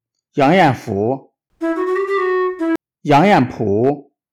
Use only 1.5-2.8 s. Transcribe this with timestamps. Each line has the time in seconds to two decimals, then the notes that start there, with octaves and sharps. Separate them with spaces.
1.61 E4
1.76 F#4
1.87 F#4
1.96 G4
2.07 G4
2.18 F#4
2.59 E4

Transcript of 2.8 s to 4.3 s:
杨彦甫、